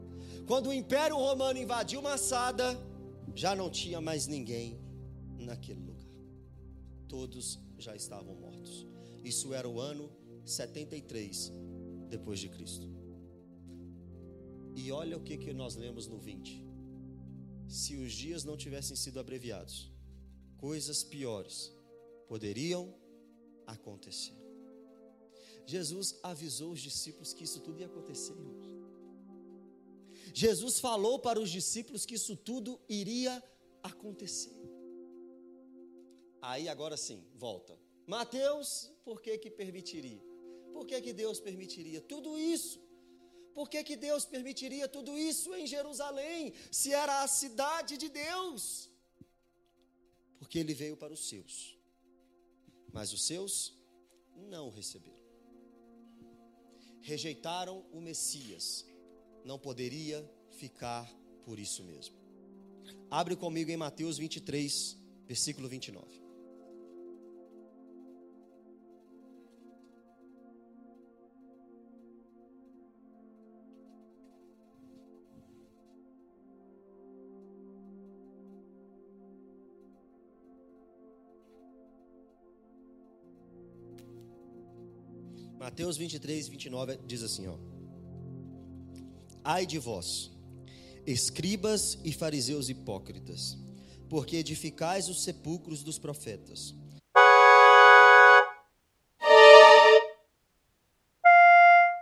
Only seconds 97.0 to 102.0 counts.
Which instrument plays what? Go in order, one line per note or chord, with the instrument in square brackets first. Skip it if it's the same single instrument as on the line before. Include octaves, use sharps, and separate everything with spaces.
[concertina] G#4 B4 C#5 F#5
[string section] A4 D5 D#5 A#5
[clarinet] F5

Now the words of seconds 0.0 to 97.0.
Quando o Império Romano invadiu Massada, já não tinha mais ninguém naquele lugar. Todos já estavam mortos. Isso era o ano 73 depois de Cristo. E olha o que, que nós lemos no 20. Se os dias não tivessem sido abreviados, coisas piores poderiam acontecer. Jesus avisou os discípulos que isso tudo ia acontecer, irmãos. Jesus falou para os discípulos que isso tudo iria acontecer. Aí agora sim, volta. Mateus, por que que permitiria? Por que que Deus permitiria tudo isso? Por que que Deus permitiria tudo isso em Jerusalém, se era a cidade de Deus? Porque ele veio para os seus. Mas os seus não o receberam. Rejeitaram o Messias. Não poderia ficar por isso mesmo. Abre comigo em Mateus 23, versículo 29. Mateus 23, 29 diz assim: ó. Ai de vós, escribas e fariseus hipócritas, porque edificais os sepulcros dos profetas,